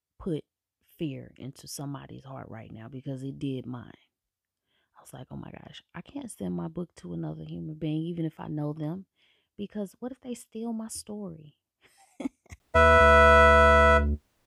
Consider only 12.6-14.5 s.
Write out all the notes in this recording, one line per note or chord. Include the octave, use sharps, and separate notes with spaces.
D#2 B4 E5
D2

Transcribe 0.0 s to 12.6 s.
put fear into somebody's heart right now because it did mine. I was like, oh my gosh, I can't send my book to another human being, even if I know them, because what if they steal my story?